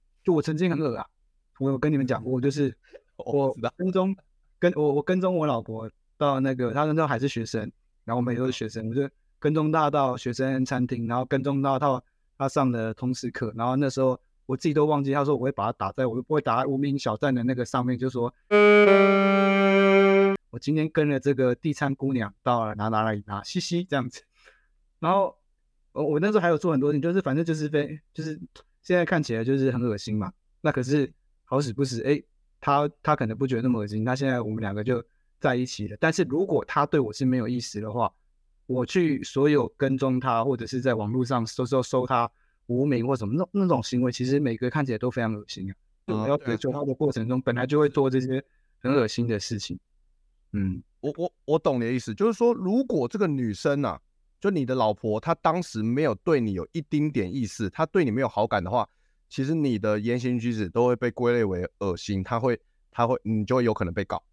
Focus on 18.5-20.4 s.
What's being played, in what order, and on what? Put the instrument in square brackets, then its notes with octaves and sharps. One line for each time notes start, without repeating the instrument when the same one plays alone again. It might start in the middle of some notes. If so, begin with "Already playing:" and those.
Already playing: [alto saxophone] G#3
G3